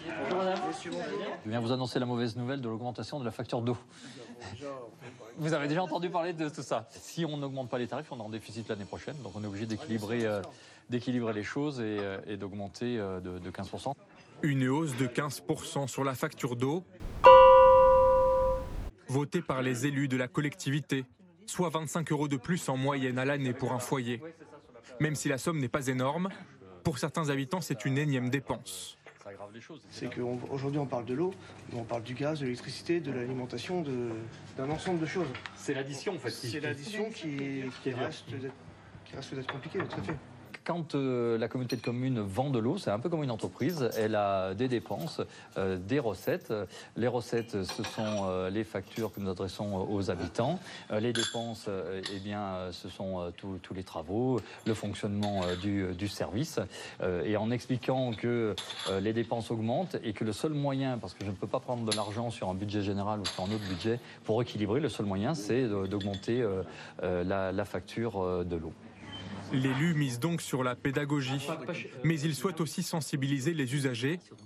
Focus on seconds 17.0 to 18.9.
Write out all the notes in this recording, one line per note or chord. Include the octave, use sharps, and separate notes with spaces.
C5 B5 D6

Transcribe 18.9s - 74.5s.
votée par les élus de la collectivité, soit 25 euros de plus en moyenne à l'année pour un foyer. Même si la somme n'est pas énorme, pour certains habitants, c'est une énième dépense. C'est qu'aujourd'hui on, parle de l'eau, mais on parle du gaz, de l'électricité, de l'alimentation, d'un ensemble de choses. C'est l'addition en fait. C'est l'addition qui, qui, reste d'être compliquée, tout à fait. Quand euh, la communauté de communes vend de l'eau, c'est un peu comme une entreprise. Elle a des dépenses, euh, des recettes. Les recettes, ce sont euh, les factures que nous adressons aux habitants. les dépenses, eh bien, ce sont tous les travaux, le fonctionnement du, service. et en expliquant que les dépenses augmentent et que le seul moyen, parce que je ne peux pas prendre de l'argent sur un budget général ou sur un autre budget pour équilibrer, le seul moyen, c'est d'augmenter la facture de l'eau. L'élu mise donc sur la pédagogie, mais il souhaite aussi sensibiliser les usagers